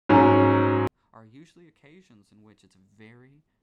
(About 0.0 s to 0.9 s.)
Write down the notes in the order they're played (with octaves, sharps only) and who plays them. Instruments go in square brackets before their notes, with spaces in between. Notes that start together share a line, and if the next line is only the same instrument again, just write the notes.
[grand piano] G#2 F#3 C#4